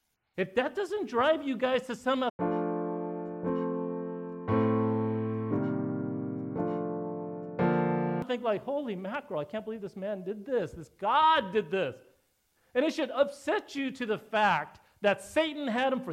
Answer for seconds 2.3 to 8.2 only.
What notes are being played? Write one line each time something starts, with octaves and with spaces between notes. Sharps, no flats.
F3 A3 D4 F4
F3 A3 C4
A2 A3 C4
C3 D#3 G3 A#3
F3 A3 D4 F4
D3 F3 A#3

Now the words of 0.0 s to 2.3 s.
If that doesn't drive you guys to somehow